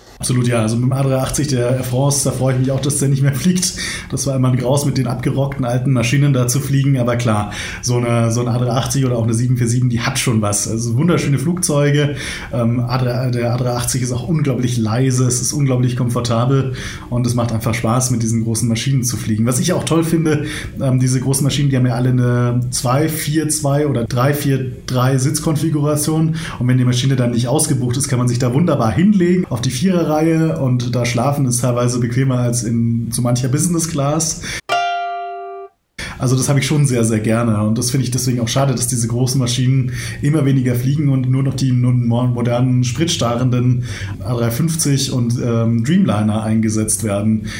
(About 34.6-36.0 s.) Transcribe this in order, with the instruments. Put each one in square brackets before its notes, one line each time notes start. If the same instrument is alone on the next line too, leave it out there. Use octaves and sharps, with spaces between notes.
[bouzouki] G4 F5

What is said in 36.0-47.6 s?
Also das habe ich schon sehr, sehr gerne. Und das finde ich deswegen auch schade, dass diese großen Maschinen immer weniger fliegen und nur noch die modernen, spritstarrenden A350 und ähm, Dreamliner eingesetzt werden.